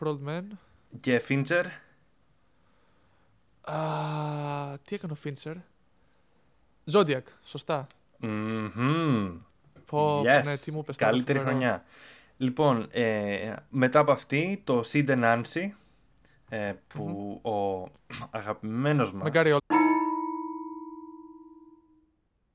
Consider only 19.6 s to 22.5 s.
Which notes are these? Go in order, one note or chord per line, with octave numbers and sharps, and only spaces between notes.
D#4 E4 A#5 B5 C#7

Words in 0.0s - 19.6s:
for Old Men. και Fincher Α, τι έκανε ο Φίντσερ. Zodiac, σωστά. Μμμ. Πω, yes. ναι, τι μου είπες τώρα, Καλύτερη φοβερό. χρονιά. Λοιπόν, ε, μετά από αυτή, το Sid and Nancy, ε, που ο αγαπημένος μας, Με Gary